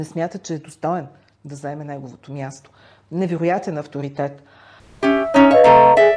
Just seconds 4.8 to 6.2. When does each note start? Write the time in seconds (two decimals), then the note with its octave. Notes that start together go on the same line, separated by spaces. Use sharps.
5.03 C#4 G4 E5
5.34 C#4 D#4 C#5 A#5
5.51 B4 C#5 D#5 F5
5.64 C3 A3 A4 A#5
5.97 G#4 D5 E5